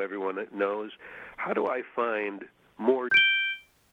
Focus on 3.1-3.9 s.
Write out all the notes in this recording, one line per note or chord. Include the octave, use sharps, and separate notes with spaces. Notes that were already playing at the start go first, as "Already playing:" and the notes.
G6 D7 G7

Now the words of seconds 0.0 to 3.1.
everyone knows. How do I find more